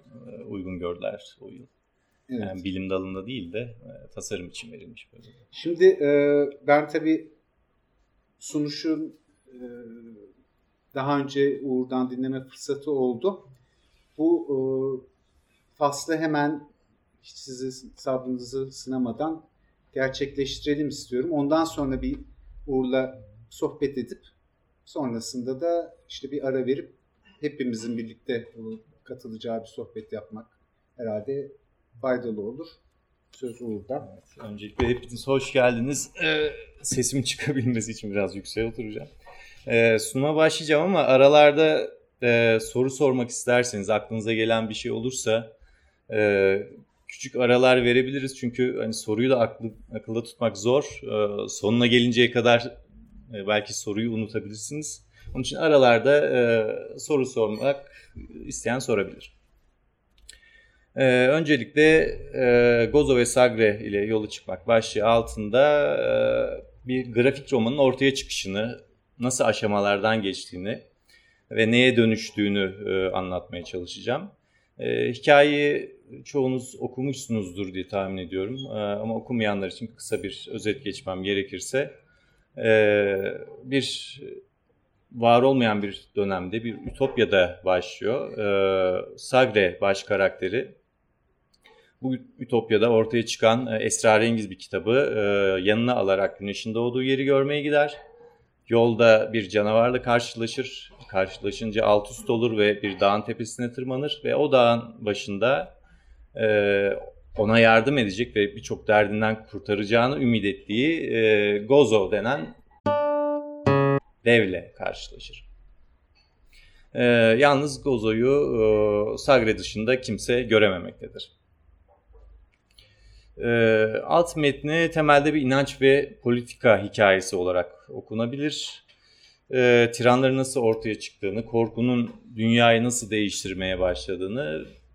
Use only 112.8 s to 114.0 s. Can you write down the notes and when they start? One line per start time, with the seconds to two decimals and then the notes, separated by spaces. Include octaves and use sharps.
112.86 D4
113.66 C#3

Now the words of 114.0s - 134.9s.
devle karşılaşır. E, yalnız Gozo'yu e, Sagre dışında kimse görememektedir. E, alt metni temelde bir inanç ve politika hikayesi olarak okunabilir e, tiranların nasıl ortaya çıktığını, korkunun dünyayı nasıl değiştirmeye başladığını